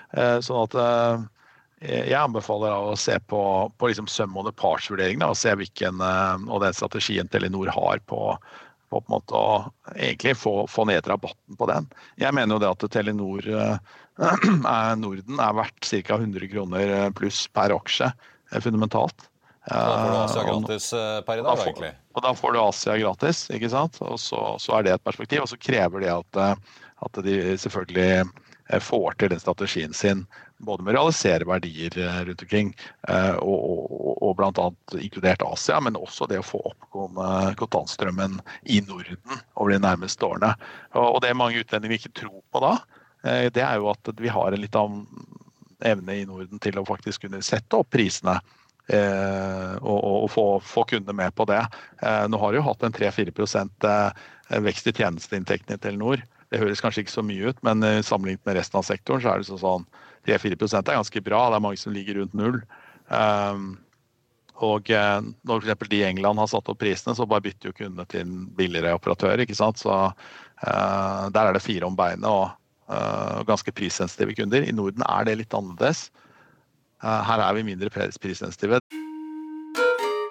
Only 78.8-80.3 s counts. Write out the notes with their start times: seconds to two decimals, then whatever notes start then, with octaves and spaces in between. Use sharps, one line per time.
78.91 D#4
79.75 E4 A#4 B4
79.99 G#4 D5 A#5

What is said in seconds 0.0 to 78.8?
eh, sånn at jeg anbefaler å se på, på liksom søm- og parts-vurderingen og se hvilken og den strategien Telenor har på, på, på en måte å egentlig få, få, ned rabatten på den. Jeg mener jo det at Telenor Norden er verdt ca. 100 kroner pluss per aksje fundamentalt. Da får du Asia gratis per i dag, egentlig? Og da får du Asia gratis, ikke sant. Og så, så er det et perspektiv. Og så krever det at, eh, at de selvfølgelig eh, får til den strategien sin, både med å realisere verdier eh, rundt omkring, og, og, og bl.a. inkludert Asia, men også det å få opp kontantstrømmen i Norden over de nærmeste årene. Og det mange utlendinger ikke tror på da, det er jo at vi har en litt av evne i Norden til å faktisk kunne sette opp prisene Eh, og, og, få, få kundene med på det. Eh, nå har de jo hatt en 3-4 eh, vekst i tjenesteinntektene i Telenor. Det høres kanskje ikke så mye ut, men sammenlignet med resten av sektoren så er det sånn 3-4% er ganske bra. Det er mange som ligger rundt null. Og når f.eks. de i England har satt opp prisene, så bare bytter jo kundene til en billigere operatør. ikke sant? Så Der er det fire om beinet og ganske prissensitive kunder. I Norden er det litt annerledes. Eh, her er vi mindre prissensitive.